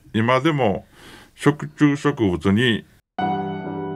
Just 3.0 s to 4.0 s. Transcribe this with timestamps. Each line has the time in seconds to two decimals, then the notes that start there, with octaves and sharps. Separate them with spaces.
3.18 G2 E3 G3 F#5
3.64 G2 E3 G3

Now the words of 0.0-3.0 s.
え、今でも食虫植物に